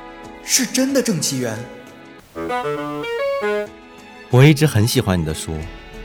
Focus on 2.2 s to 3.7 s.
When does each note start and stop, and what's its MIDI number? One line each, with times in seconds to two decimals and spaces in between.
2.35 2.44 40
2.49 2.61 59
2.64 2.75 50
2.77 2.99 50
3.03 3.18 70
3.19 3.39 73
3.41 3.60 56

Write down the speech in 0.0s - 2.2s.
是真的郑其元。